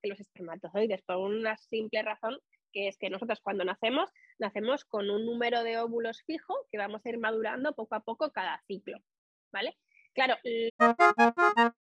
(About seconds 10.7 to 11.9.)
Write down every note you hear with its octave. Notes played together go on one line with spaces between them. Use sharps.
A#3 D#5
F4 G#4 F5
A#3 G#5
F4 G#4
A#3 A#5